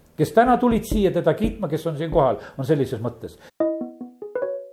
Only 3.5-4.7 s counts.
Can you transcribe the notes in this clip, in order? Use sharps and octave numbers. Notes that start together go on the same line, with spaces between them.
E4 D#5
B3
B3
G#4
B4
F#4 C#5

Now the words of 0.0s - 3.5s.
kes täna tulid siia teda kiitma, kes on siin kohal, on sellises mõttes.